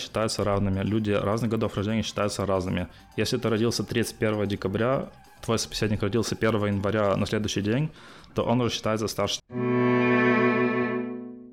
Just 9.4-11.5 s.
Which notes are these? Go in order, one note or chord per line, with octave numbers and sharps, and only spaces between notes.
B2 A3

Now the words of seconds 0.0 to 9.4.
считаются равными, люди разных годов рождения считаются разными. Если ты родился 31 декабря, твой собеседник родился 1 января на следующий день, то он уже считается старше